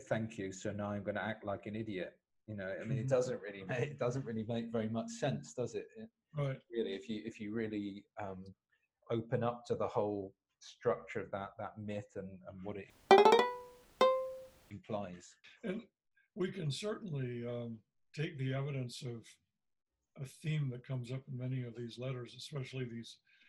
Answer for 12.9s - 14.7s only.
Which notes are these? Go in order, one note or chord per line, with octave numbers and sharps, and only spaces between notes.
G4
G#4
A4
A#4
B4
C5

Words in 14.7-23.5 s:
implies. And we can certainly um, take the evidence of a theme that comes up in many of these letters, especially these